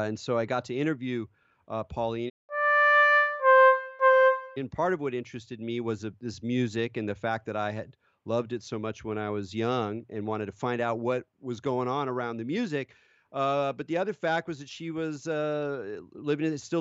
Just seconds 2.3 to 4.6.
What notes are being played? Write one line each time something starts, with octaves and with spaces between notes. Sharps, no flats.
D5
C5
C5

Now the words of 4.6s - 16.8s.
And part of what interested me was this music and the fact that I had loved it so much when I was young and wanted to find out what was going on around the music. Uh, but the other fact was that she was uh, living, in, still